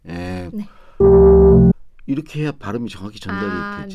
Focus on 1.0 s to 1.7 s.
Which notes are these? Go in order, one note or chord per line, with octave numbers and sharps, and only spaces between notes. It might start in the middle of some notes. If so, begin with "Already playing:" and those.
Already playing: C#2 C3 F3 A3 G4
C3 F3 A3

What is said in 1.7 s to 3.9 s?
이렇게 해야 발음이 정확히 전달이 아, 되지.